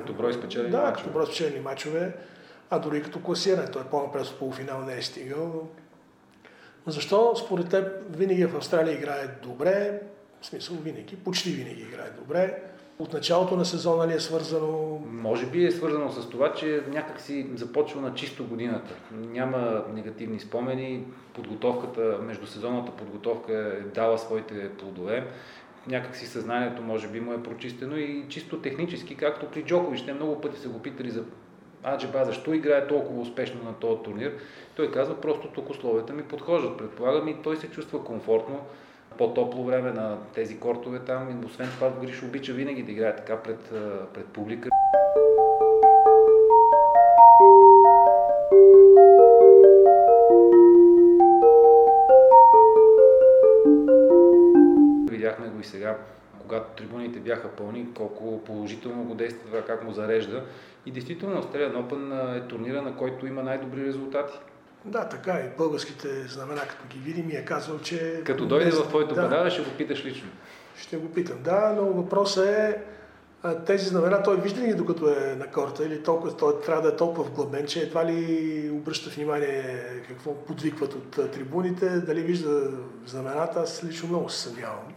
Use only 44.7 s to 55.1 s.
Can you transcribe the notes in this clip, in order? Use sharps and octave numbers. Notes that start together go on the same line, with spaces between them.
G5
D5
A4
G5
A4
G5
A4
A4
A#5
D5
F5
A#5
G4
A#5
F5
D5
D5
G4
G4
F5
A#4
G4
D5
F5
A#4
F4
F4
F4
F4
G5
A#4
G5
G5
C5
A#5
A4
A4
C5
C5
A4
D4
C5
F4
F4
D4
D4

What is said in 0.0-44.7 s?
Като брой спечелени да, мачове. като брой спечелени мачове, а дори като класиране. Той е по-напред от полуфинал не е стигал. Но защо според теб винаги в Австралия играе добре? В смисъл винаги, почти винаги играе добре. От началото на сезона ли е свързано? Може би е свързано с това, че някак си започва на чисто годината. Няма негативни спомени, подготовката, междусезонната подготовка е дала своите плодове. Някак си съзнанието може би му е прочистено и чисто технически, както при Джокович, те много пъти са го питали за Аджеба, защо играе толкова успешно на този турнир? Той казва, просто тук условията ми подхождат. Предполагам и той се чувства комфортно по-топло време на тези кортове там. И освен това, Гриш обича винаги да играе така пред, пред публика.